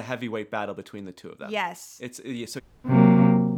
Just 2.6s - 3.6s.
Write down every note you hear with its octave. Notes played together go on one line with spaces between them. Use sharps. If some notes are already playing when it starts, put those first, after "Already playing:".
C3 F#3 A#3